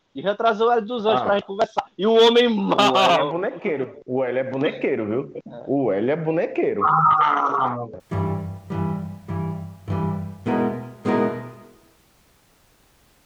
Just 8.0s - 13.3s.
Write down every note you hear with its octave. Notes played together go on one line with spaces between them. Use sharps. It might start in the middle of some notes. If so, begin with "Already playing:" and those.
G2 E3 G3
G2 E3 G3
G2 E3 G3
G2 E3 G3
B2 G#3 B3 E4 A#4
B2 G#3 B3 E4 A#4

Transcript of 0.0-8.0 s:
E retrasou o Hélio dos Anjos ah. pra gente conversar. E o homem mal. O Hélio é bonequeiro. O Hélio é bonequeiro, viu? O Hélio é bonequeiro. Ah.